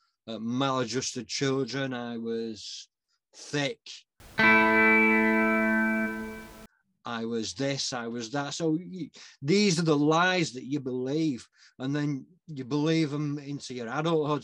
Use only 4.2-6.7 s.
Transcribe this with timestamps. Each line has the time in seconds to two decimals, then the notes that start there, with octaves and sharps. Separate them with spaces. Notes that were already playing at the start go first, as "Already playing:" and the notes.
4.39 A3 E4